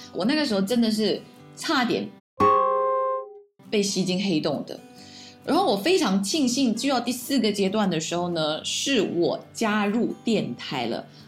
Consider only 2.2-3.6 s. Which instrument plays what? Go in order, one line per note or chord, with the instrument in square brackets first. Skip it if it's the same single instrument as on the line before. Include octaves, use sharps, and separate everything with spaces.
[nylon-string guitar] G4 G#4 [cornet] C5 [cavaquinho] C#6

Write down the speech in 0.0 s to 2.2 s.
我那个时候真的是差点。